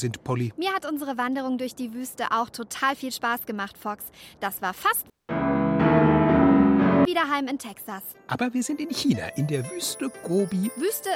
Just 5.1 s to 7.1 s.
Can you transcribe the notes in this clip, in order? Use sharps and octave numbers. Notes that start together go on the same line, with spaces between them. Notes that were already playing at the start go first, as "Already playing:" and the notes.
C#2 C#3 E3
E1 D#2 D#3 A3 E4
C#2 C#3 F#3
G#1 F#2 C#3 F#3 A3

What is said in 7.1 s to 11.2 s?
wie daheim in Texas. Aber wir sind in China, in der Wüste Gobi. Wüste